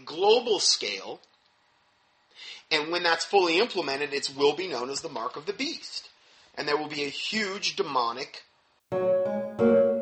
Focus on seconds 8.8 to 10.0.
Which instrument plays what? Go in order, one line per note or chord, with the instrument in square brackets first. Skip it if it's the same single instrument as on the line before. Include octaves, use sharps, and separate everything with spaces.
[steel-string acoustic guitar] F#3
G#3
F#3 A#3